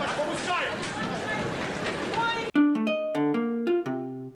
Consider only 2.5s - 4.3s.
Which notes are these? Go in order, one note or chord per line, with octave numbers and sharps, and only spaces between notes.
D4
A3
D#5
D3
A#3
F4
C3